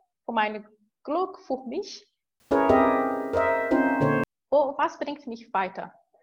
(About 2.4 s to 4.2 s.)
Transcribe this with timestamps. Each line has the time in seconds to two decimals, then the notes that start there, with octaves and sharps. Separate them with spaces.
2.51 C#4 E4 G#4 A#4 B4 C#5
2.69 C4 G4 G#4 A#4 D#5 E5
3.33 A#4 C5 D#5 E5
3.71 C4 C#4 D#4 F4 C5
4.00 A#2 D3 C5 C#5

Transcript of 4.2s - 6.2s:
wo, was bringt mich weiter?